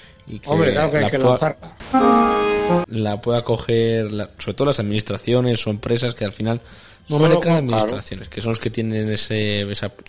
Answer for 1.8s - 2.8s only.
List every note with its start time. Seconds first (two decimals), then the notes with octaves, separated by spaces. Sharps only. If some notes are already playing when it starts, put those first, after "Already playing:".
1.94 C4
2.00 G#3 A#3 D#4 G#4
2.69 F3